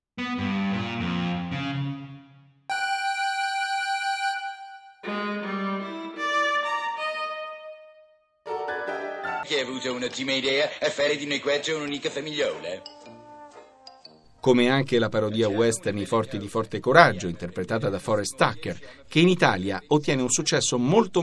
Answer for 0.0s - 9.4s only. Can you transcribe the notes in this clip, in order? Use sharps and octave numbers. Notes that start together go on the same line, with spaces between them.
B3
G2
A#2
F2
C#3
G5 F#6
G#3
G3
E4
D5
A#5
D#5
F#4 A4 A#4 D5
B4 D5 F#6 G#6 A6
D4 G4 D#5 E5 G5
F#5 A5 E6 F6 A6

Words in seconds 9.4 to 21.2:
che hai avuto un'ottima idea a fare di noi quattro un'unica famigliola? Come anche la parodia western I forti di forte coraggio, interpretata da Forrest Tucker, che in Italia ottiene un successo molto